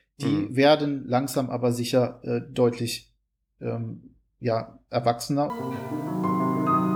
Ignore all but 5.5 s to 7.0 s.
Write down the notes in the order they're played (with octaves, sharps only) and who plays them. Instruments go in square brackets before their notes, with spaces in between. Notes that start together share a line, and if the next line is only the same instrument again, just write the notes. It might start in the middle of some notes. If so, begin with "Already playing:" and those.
Already playing: [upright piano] A#3 B5
C3
C3
D#3
F#3
C3 C6
C3
D#3
D#6
F#3